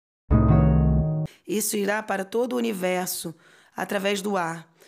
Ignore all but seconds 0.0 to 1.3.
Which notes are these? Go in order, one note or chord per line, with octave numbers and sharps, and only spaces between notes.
C2 A2 C3 A3 D#4
D#3 F#4 C#5